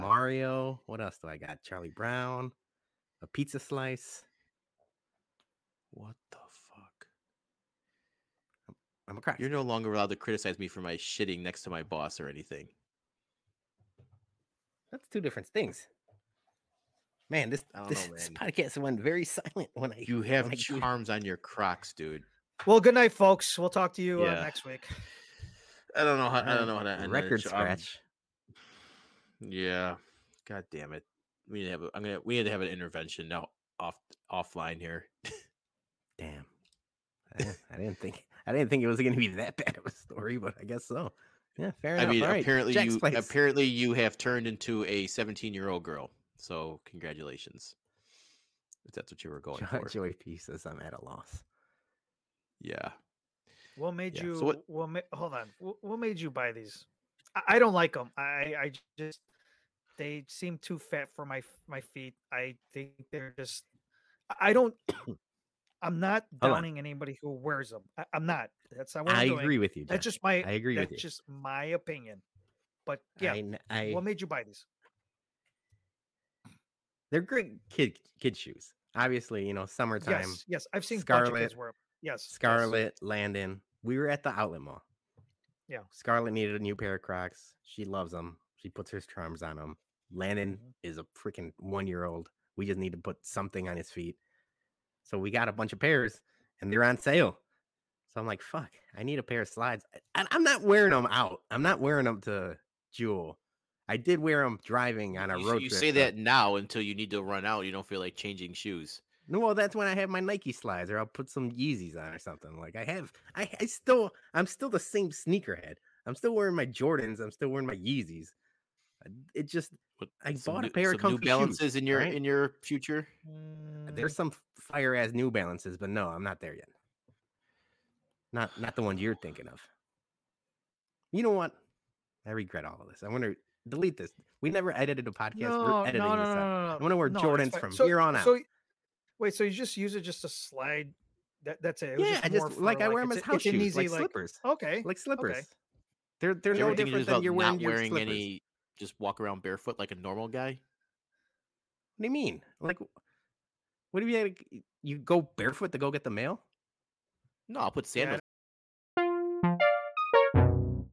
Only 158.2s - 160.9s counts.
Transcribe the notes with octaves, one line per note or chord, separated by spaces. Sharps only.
F4
F3
D5 F5
D#6
A#4 C#5
C2 F#2 B2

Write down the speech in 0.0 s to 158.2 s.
Mario. What else do I got? Charlie Brown, a pizza slice. what the fuck? I'm a crack. You're no longer allowed to criticize me for my shitting next to my boss or anything. That's two different things. Man, this I don't this, know, this podcast went very silent when I You have when I charms on your Crocs, dude. Well, good night, folks. We'll talk to you uh, next week. I don't know how. I don't know how to end record it. Um, scratch. Yeah. God damn it. We need to have. A, I'm gonna. We need to have an intervention now off offline here. Damn. I didn't, I didn't think I didn't think it was going to be that bad of a story, but I guess so. Yeah, fair enough. I mean, All right, apparently Jack's you place. apparently you have turned into a 17 year old girl. So congratulations. If that's what you were going for. Joey P says I'm at a loss. Yeah. What made Yeah, you? so what- what? ma- hold on. What, what made you buy these? I, I don't like them. I I just they seem too fat for my my feet. I think they're just. I- I don't. I'm not downing anybody who wears them. I, I'm not. That's not what I I'm doing. agree with you. That's just my. I agree with That's you. just my opinion. But yeah, I, I, what made you buy these? they're great kid kid shoes. Obviously, you know, summertime. Yes, yes, I've seen bunch of kids Scarlet- wear. Yes, yes. Landon. We were at the outlet mall. Yeah. Scarlett needed a new pair of Crocs. She loves them. She puts her charms on them. Landon Mhm. is a freaking one year old. We just need to put something on his feet. So we got a bunch of pairs and they're on sale. So I'm like, fuck, I need a pair of slides. And I'm not wearing them out. I'm not wearing them to Jewel. I did wear them driving on a You, road you trip. You say that now until you need to run out. You don't feel like changing shoes. No, well, that's when I have my Nike slides, or I'll put some Yeezys on or something. Like I have, I, I still, I'm still the same sneakerhead. I'm still wearing my Jordans. I'm still wearing my Yeezys. It just, What, I some bought a pair of some New Balances shoes, in your right? in your future. Mm. there's some fire ass New Balances, but no, I'm not there yet. Not, not the ones you're thinking of. You know what? I regret all of this. I want to delete this. We never edited a podcast. No, We're no, editing no, no, this no, out. no, no. I wanna wear No, Jordans from So- here on out. So, wait, so you just use it just to slide? That that's it. it was yeah, I just like for, I wear them as a- house it's an shoes, easy, like slippers, Okay, like slippers. They're they're no different about than you're wearing not your wearing slippers. any. Just walk around barefoot like a normal guy. What do you mean? Like, what do you had? You go barefoot to go get the mail? No, I'll put sandals